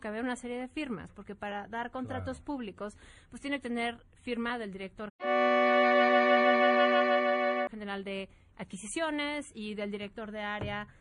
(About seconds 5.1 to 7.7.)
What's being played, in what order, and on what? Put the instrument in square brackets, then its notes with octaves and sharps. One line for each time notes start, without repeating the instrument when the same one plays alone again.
[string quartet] B3 F#4 D5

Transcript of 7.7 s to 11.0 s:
general de adquisiciones y del director de área